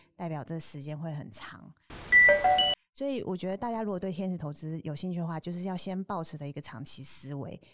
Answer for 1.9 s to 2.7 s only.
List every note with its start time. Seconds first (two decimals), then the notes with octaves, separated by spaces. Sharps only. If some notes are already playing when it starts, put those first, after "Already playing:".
2.12 B6
2.29 D5
2.44 F#5
2.58 F#7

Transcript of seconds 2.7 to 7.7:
所以我觉得大家如果对天使投资有兴趣的话，就是要先保持的一个长期思维，